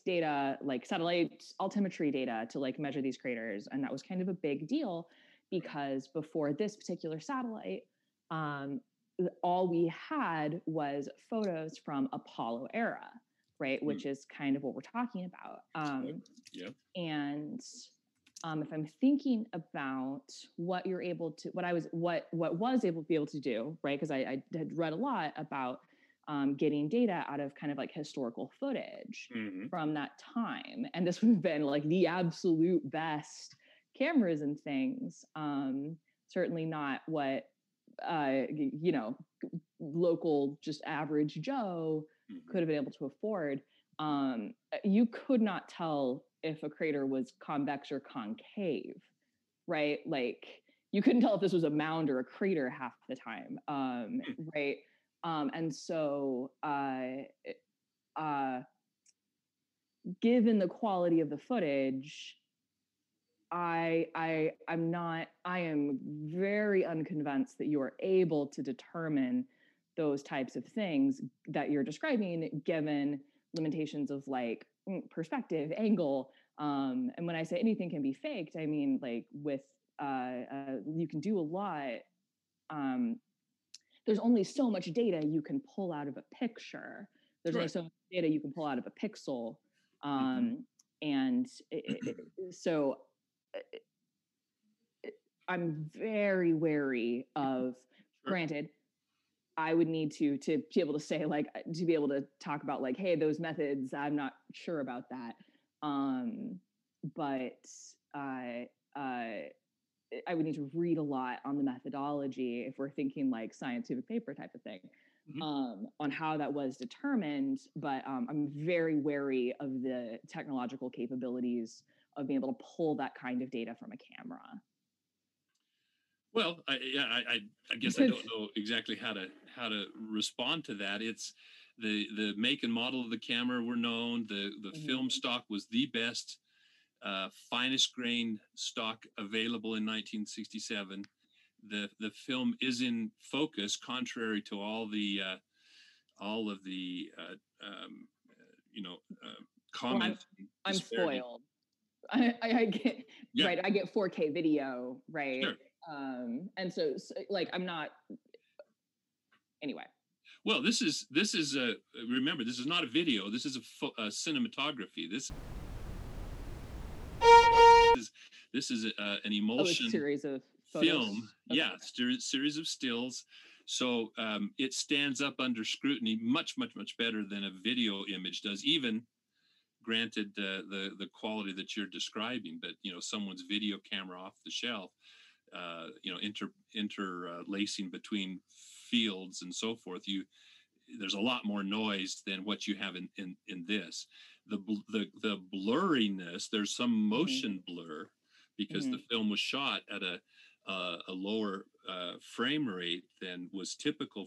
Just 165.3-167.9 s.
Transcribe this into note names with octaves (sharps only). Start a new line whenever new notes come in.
A#4
A#4